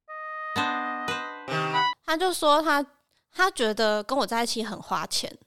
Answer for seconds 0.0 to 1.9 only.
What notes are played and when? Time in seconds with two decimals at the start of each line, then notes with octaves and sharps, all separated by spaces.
0.09 D#5
0.56 B3 D4 C5
1.08 B4 C5
1.48 C3 D#3
1.74 F#5 B5